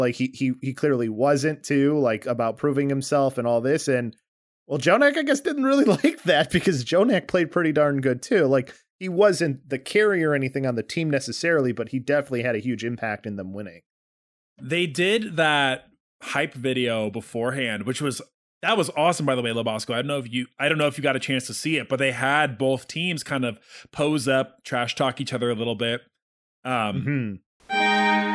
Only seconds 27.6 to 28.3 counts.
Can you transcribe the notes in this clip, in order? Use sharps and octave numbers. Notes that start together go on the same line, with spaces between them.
G#3 D#4 G5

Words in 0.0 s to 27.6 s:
like he he he clearly wasn't too like about proving himself and all this and. Well, JJoNak, I guess, didn't really like that because JJoNak played pretty darn good too. Like he wasn't the carrier or anything on the team necessarily, but he definitely had a huge impact in them winning. They did that hype video beforehand, which was that was awesome by the way, Labosco. I don't know if you I don't know if you got a chance to see it, but they had both teams kind of pose up, trash talk each other a little bit. Um mm-hmm.